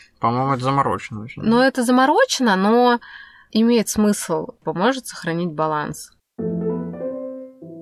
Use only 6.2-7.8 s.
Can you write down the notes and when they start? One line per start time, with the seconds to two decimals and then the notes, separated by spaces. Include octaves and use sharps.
6.38 F2 E3 A3 A4
6.61 A4
6.69 B3 B4
6.93 D5
7.00 C4 C5
7.62 E3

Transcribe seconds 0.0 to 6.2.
По-моему, это заморочено очень. но это заморочено, но имеет смысл, поможет сохранить баланс.